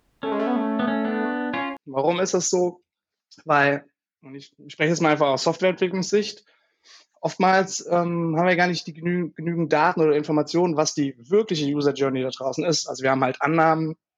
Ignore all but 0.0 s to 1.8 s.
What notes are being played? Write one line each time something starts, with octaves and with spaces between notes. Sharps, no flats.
A3 C#4
G#3
A3
B3
A3
B3
C#4
B3 D4
C#4 F4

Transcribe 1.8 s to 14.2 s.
Warum ist das so? Weil, und ich spreche jetzt mal einfach aus Softwareentwicklungssicht, oftmals ähm, haben wir gar nicht die genü genügend Daten oder Informationen, was die wirkliche User Journey da draußen ist. Also wir haben halt Annahmen,